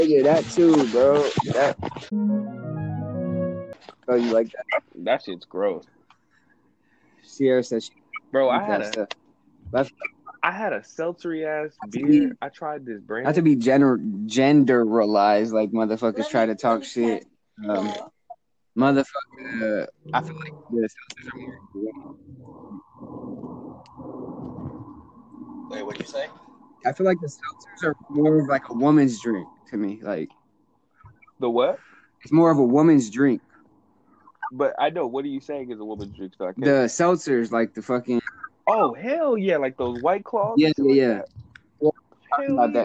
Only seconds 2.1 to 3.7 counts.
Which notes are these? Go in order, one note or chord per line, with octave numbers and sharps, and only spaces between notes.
G#3 A#4
B2 C#5
B2 F5
D#3 D#5
G#5
G#2
F#5
B3 D#5
F3 C#5
G#2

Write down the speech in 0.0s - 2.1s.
Nigga, Shit. that too, bro. That.